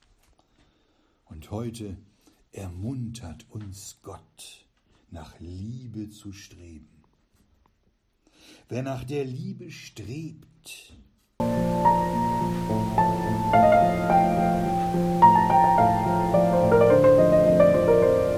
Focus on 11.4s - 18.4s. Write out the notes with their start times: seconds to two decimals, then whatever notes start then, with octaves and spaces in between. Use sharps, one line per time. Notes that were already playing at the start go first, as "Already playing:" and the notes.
Already playing: A#2 F3 C5 D5 A5
11.57 F3
11.85 F3 A#5
12.13 A#2
12.41 F3
12.69 A2
12.97 F3 A5
13.25 A2
13.53 A2 F5
13.63 D#5
13.72 F5
13.82 F3
14.10 F3 G5
14.37 F3
14.66 F3
14.94 F3
15.22 A2 A#5
15.35 A5
15.50 F3 G5
15.64 G5
15.78 A2 F5
16.06 F3
16.33 F3 D5
16.53 C5
16.62 A2
16.72 A#4
16.81 D5
16.90 D3 C5
17.04 C5
17.18 F3 D#5
17.32 D#5
17.46 F2 D#5
17.60 D5
17.74 F3 C5
17.88 A#4
18.02 F2 C5